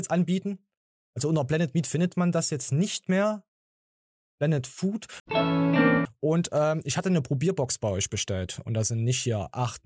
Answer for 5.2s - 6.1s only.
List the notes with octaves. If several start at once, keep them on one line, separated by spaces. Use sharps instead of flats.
E3 C#4 A4 E5
A#3 C4 D4